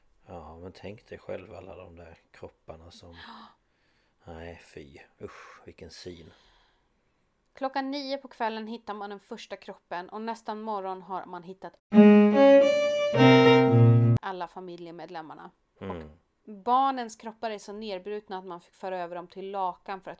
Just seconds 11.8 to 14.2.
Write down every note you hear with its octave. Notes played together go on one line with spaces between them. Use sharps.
G#3
C#4
D5
C3 C4 A#4
A#2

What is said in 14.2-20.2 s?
alla familjemedlemmarna. Och barnens kroppar är så nedbrutna att man fick föra över dem till lakan för att